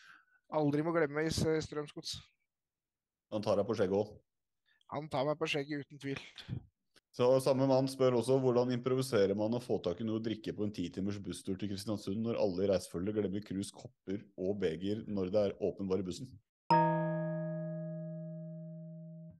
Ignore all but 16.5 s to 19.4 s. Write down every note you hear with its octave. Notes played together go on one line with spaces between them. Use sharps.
E3 D#5 A#5 G#6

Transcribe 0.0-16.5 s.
aldri må glemme i Strømsgods. Han tar deg på skjegget òg. Han tar meg på skjegget uten tvil. Så Samme mann spør også hvordan improviserer man å få tak i noe å drikke på en titimers busstur til Kristiansund når alle i reisefølget glemmer krus, kopper og beger når det er åpenbar i bussen?